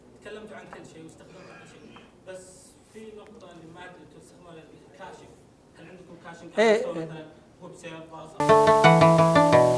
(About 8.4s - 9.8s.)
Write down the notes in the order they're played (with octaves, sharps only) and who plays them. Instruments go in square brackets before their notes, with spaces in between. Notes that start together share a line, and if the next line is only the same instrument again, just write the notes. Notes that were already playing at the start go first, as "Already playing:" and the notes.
Already playing: [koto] D3 D4
A3
A3
E3 F#5
E3
E3
D4
B2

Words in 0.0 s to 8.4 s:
تكلمتوا عن كل شيء واستخدمتوا كل شيء. بس في نقطة اللي ما تستخدمونها ال cache هل عندكم caching إيه، مستوى إيه. مثلا web servers